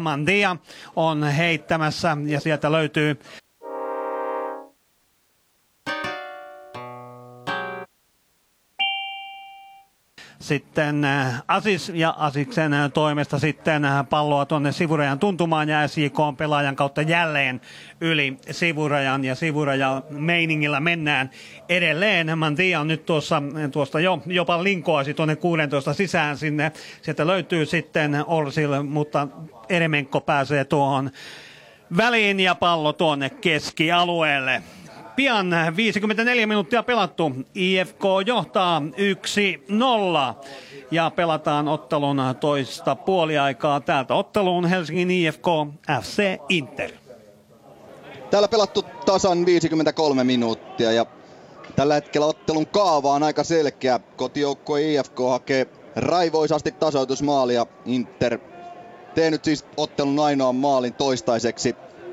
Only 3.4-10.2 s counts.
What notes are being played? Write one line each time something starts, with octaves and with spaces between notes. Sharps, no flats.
C#4 D#4 G4 A#4 C5
D#4 G4 C#5 D5
F#4 D5 F5
B2
F#3 G#3 G4
G5 D7 F7 G7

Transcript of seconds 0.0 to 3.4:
Mandia on heittämässä ja sieltä löytyy